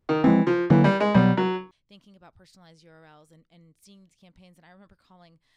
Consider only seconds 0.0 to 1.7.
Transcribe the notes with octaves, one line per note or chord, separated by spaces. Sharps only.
D#3
E3 F3 G#3 C4
F3
D3 E3 F#3 A#3
G3
G#3
B2 F#3 G3 B3
F#3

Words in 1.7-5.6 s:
thinking about personalized URLs and, and seeing these campaigns. And I remember calling